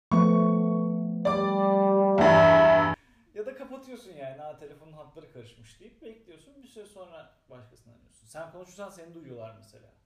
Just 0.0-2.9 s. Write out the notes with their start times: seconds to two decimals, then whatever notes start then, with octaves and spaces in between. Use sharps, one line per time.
0.12 F3 A3 B3 C#6
1.25 G3 D5 D6
2.18 E2 G2 E5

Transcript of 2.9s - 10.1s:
Ya da kapatıyorsun yani. Ha telefonun hatları karışmış deyip bekliyorsun. Bir süre sonra başkasını arıyorsun. Sen konuşursan seni duyuyorlar mesela.